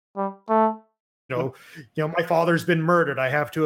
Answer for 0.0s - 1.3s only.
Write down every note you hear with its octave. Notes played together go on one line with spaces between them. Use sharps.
G3
A3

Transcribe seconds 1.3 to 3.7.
know you know my father's been murdered. I have to